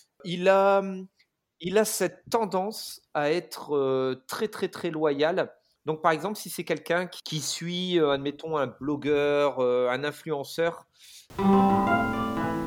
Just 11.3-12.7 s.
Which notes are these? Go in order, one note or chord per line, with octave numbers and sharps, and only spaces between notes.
G3
C4
A2
F5
D5
E3